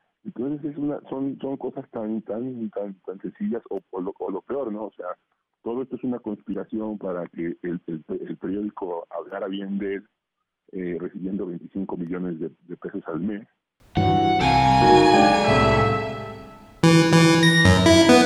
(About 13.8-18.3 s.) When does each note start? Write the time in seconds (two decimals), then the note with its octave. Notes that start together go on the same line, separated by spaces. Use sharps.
13.97 G2 E3 F#3 F#5
14.41 C2 A4 F5 G#5
14.81 F#1 A#3 D#4 F#4
15.13 G#3 D4 G5
15.47 C2 A2 E5
16.83 E3
17.13 E3
17.43 A#6
17.65 F#2
17.86 E4
18.09 B3